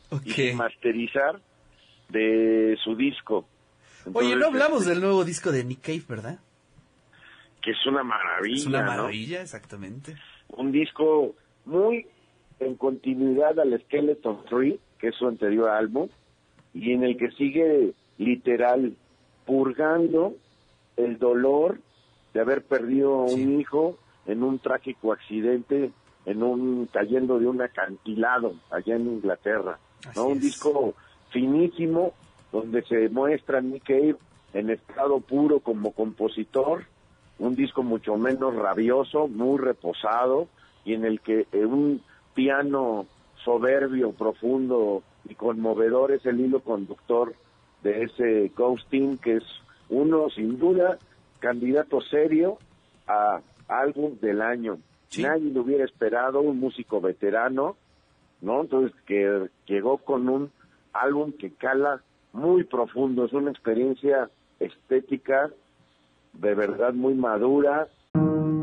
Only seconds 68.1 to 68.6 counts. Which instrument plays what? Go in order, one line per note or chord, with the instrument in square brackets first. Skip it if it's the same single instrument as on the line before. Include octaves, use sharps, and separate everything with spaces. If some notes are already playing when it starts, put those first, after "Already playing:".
[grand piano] D#3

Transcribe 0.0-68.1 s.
y sin masterizar de su disco. Oye, no hablamos este, del nuevo disco de Nick Cave, ¿verdad? que es una maravilla, Es una ¿no? maravilla, exactamente. Un disco muy en continuidad al Skeleton Tree, que es su anterior álbum, y en el que sigue literal purgando el dolor de haber perdido a un hijo en un trágico accidente, en un cayendo de un acantilado allá en Inglaterra. ¿no? Un disco finísimo donde se muestra Nick Cave en estado puro como compositor, un disco mucho menos rabioso, muy reposado y en el que eh, un piano soberbio, profundo y conmovedor es el hilo conductor de ese Ghosting que es uno sin duda candidato serio a álbum del año. Nadie lo hubiera esperado, un músico veterano, ¿no? Entonces que llegó con un álbum que cala muy profundo, es una experiencia estética de verdad muy madura